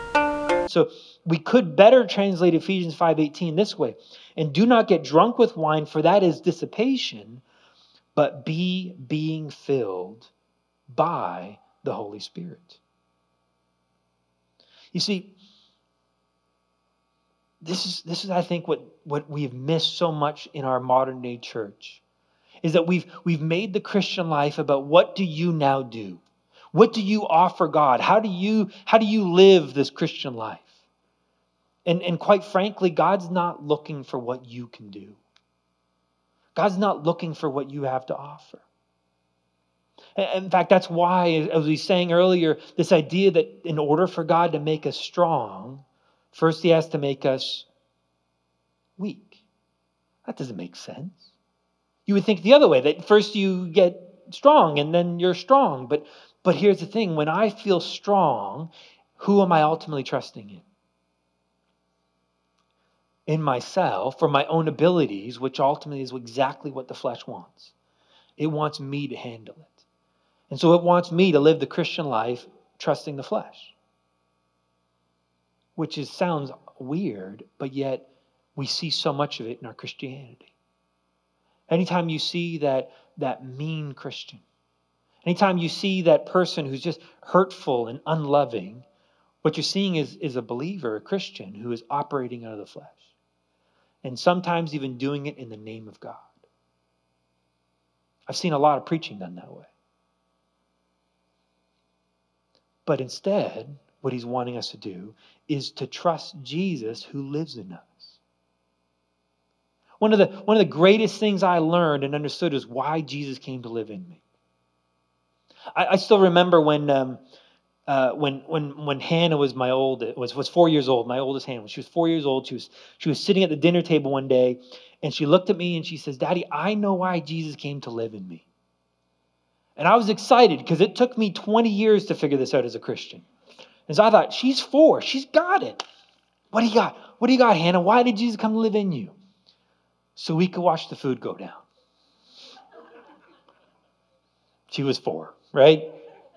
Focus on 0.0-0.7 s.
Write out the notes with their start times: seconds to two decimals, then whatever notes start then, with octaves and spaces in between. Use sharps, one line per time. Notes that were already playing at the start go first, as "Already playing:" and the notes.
Already playing: A#4
0.15 D4
0.49 F3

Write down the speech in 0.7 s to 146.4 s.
So we could better translate Ephesians 5.18 this way. And do not get drunk with wine, for that is dissipation, but be being filled by the Holy Spirit. You see, this is, this is I think, what, what we've missed so much in our modern day church is that we've, we've made the Christian life about what do you now do? What do you offer God? How do you, how do you live this Christian life? And, and quite frankly, God's not looking for what you can do. God's not looking for what you have to offer. In fact, that's why, as we were saying earlier, this idea that in order for God to make us strong, first He has to make us weak. That doesn't make sense. You would think the other way that first you get strong and then you're strong. But, but here's the thing when I feel strong, who am I ultimately trusting in? In myself or my own abilities, which ultimately is exactly what the flesh wants. It wants me to handle it. And so it wants me to live the Christian life trusting the flesh. Which is sounds weird, but yet we see so much of it in our Christianity. Anytime you see that that mean Christian, anytime you see that person who's just hurtful and unloving, what you're seeing is, is a believer, a Christian, who is operating out of the flesh. And sometimes even doing it in the name of God. I've seen a lot of preaching done that way. But instead, what he's wanting us to do is to trust Jesus who lives in us. One of the, one of the greatest things I learned and understood is why Jesus came to live in me. I, I still remember when, um, uh, when, when, when Hannah was my old, was, was four years old, my oldest Hannah, when she was four years old, she was, she was sitting at the dinner table one day and she looked at me and she says, Daddy, I know why Jesus came to live in me. And I was excited because it took me 20 years to figure this out as a Christian. And so I thought, she's four. She's got it. What do you got? What do you got, Hannah? Why did Jesus come live in you? So we could watch the food go down. She was four, right?